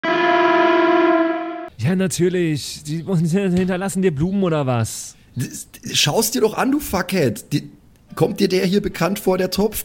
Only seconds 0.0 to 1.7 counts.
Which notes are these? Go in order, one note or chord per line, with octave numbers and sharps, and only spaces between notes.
E4 F4